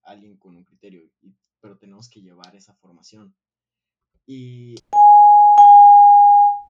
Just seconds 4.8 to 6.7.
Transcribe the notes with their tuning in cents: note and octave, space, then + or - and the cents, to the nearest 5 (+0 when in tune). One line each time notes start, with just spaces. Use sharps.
G#5 -5
G#5 -25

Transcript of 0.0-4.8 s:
alguien con un criterio, y, pero tenemos que llevar esa formación. Y